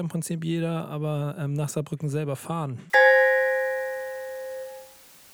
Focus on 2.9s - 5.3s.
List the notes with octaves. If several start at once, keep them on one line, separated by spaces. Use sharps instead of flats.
C5 G#5 G#6 A#6 B6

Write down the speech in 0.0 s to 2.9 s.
im Prinzip jeder, aber ähm, nach Saarbrücken selber fahren